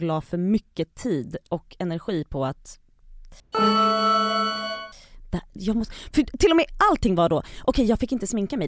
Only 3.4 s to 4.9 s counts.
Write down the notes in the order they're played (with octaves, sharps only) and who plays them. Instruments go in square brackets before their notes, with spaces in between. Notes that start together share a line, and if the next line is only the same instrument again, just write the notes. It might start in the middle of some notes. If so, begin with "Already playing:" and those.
[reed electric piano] G#3 A4 [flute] E5 [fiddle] C#6 F#6 [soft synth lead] E6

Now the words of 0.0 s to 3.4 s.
la för mycket tid och energi på att